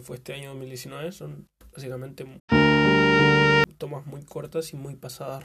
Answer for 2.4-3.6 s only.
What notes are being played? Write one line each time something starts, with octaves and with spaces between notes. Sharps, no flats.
D2 A#4
G3
D3